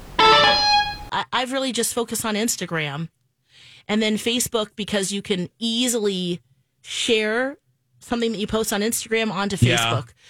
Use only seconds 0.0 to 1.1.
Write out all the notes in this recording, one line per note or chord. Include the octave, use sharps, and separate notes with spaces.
A4
D5
G#5